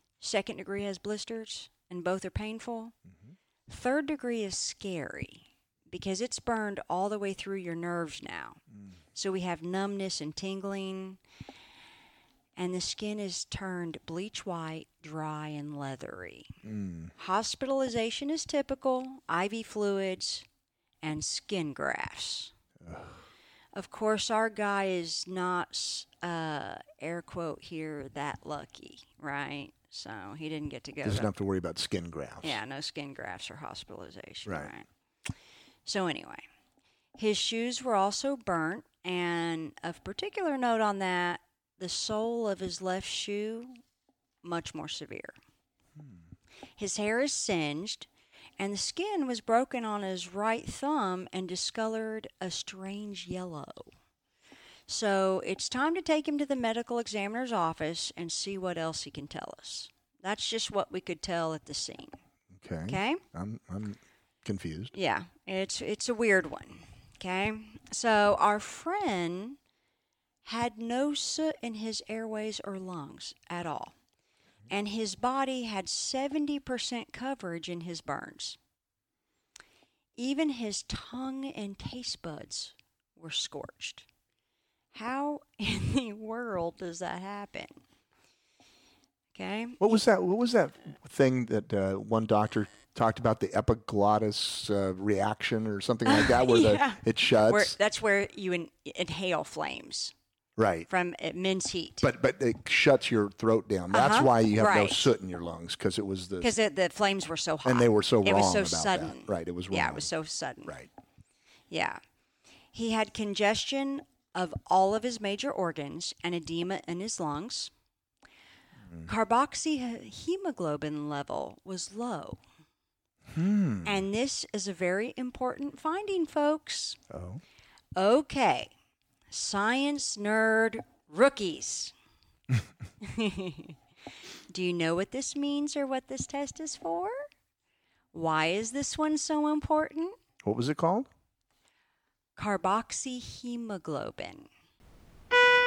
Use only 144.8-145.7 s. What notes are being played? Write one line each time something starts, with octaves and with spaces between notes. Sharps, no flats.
B4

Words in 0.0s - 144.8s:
second degree has blisters, and both are painful. Mm-hmm. Third degree is scary because it's burned all the way through your nerves now. Mm. So we have numbness and tingling, and the skin is turned bleach white, dry, and leathery. Mm. Hospitalization is typical, IV fluids, and skin grafts. Of course, our guy is not, uh, air quote here, that lucky, right? So he didn't get to go. Doesn't have to worry about skin grafts. yeah, no skin grafts or hospitalization. Right. Right. So, anyway, his shoes were also burnt. And of particular note on that, the sole of his left shoe, much more severe. Hmm. His hair is singed, and the skin was broken on his right thumb and discolored a strange yellow. So it's time to take him to the medical examiner's office and see what else he can tell us. That's just what we could tell at the scene. Okay. Okay? I'm I'm confused. Yeah, it's it's a weird one. Okay? So our friend had no soot in his airways or lungs at all. And his body had 70% coverage in his burns. Even his tongue and taste buds were scorched. How in the world does that happen? Okay? What was that? What was that thing that uh, one doctor talked about the epiglottis uh, reaction or something like that, where Yeah. the it shuts? Where, that's where you in, inhale flames right. from immense heat. But but it shuts your throat down. That's Uh-huh. why you have no soot in your lungs because it was the because the, flames were so hot And they were so it was so about sudden that. Right, it was yeah it was so sudden right. yeah he had congestion of all of his major organs and edema in his lungs Mm. carboxyhemoglobin level was low Hmm. and this is a very important finding folks Oh. okay science nerd rookies Do you know what this means or what this test is for? Why is this one so important? What was it called? Carboxyhemoglobin.